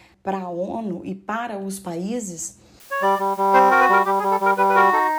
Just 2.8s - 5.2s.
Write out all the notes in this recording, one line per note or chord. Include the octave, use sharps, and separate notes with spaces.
C#5
G3 D5
G3
G3
C4 C5
F#4 A#4
B4
G3 A#4
G3 G4
G#4
G3
A4
G3 A#4
G3 B4
B4
F#4 A#4
D#4 A4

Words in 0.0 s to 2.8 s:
para a ONU e para os países